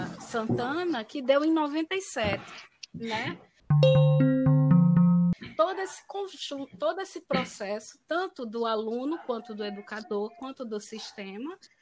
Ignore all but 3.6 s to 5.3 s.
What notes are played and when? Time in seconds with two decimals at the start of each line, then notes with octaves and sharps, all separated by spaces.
3.70 D3
3.83 C5
3.95 D3
4.20 C4
4.46 D3
4.71 F3
4.97 F3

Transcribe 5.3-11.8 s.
Todo esse conjunto, todo esse processo, tanto do aluno quanto do educador, quanto do sistema,